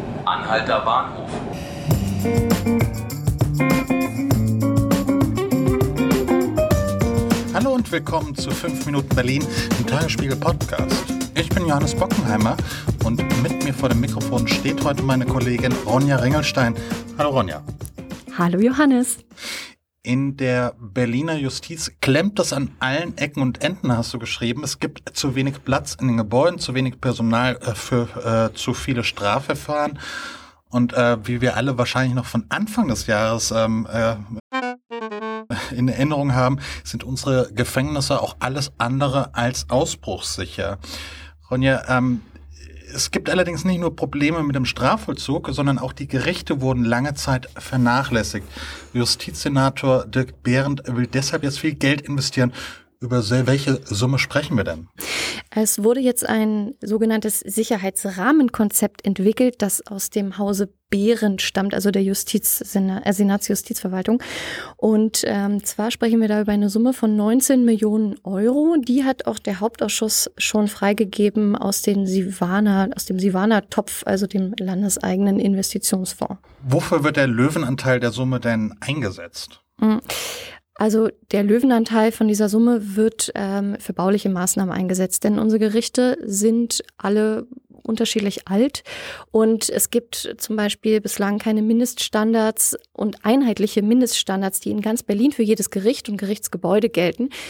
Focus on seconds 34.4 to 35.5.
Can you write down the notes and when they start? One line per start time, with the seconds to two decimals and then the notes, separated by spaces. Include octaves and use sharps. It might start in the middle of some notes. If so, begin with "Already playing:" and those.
34.53 C4
34.62 B3
34.91 A#3
35.01 A3
35.11 G#3
35.20 A3